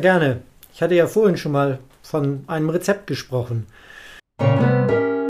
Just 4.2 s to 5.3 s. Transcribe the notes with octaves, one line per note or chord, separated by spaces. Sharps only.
A#2 C#3 C#5 G5
C3 G3 B3
C#4 G4 A#4 E5